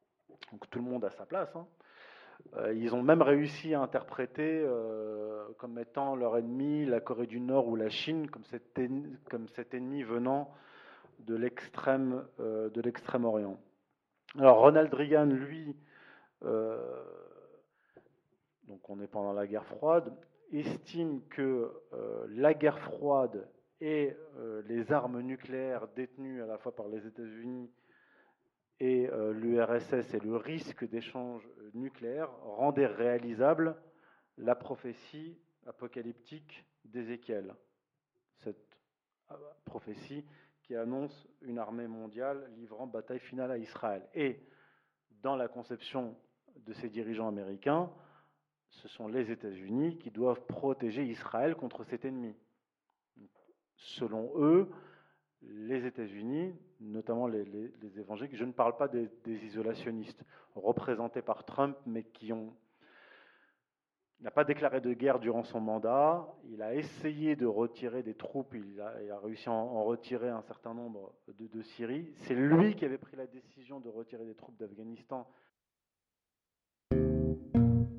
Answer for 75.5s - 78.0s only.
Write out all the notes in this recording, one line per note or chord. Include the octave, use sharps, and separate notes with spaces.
D#2 C3
F1 A#2 A#3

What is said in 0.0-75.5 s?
Donc tout le monde a sa place. Hein. Euh, ils ont même réussi à interpréter comme étant leur ennemi la Corée du Nord ou la Chine, comme cet ennemi, venant de l'extrême de l'extrême-orient. Alors Ronald Reagan, lui, donc on est pendant la guerre froide, estime que la guerre froide et les armes nucléaires détenues à la fois par les États-Unis et l'URSS et le risque d'échange nucléaire rendaient réalisable la prophétie apocalyptique d'Ézéchiel. Cette prophétie qui annonce une armée mondiale livrant bataille finale à Israël. Et dans la conception de ces dirigeants américains, ce sont les États-Unis qui doivent protéger Israël contre cet ennemi. Selon eux, les États-Unis, notamment les, évangéliques, je ne parle pas des, isolationnistes représentés par Trump, mais qui ont n'a pas déclaré de guerre durant son mandat. Il a essayé de retirer des troupes. Il a, réussi à en retirer un certain nombre de, Syrie. C'est lui qui avait pris la décision de retirer des troupes d'Afghanistan,